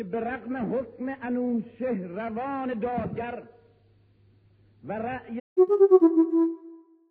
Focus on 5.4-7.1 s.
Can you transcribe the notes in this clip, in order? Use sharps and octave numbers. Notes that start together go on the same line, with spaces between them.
F#4
G#4
G4
F#4
E4
E4
E4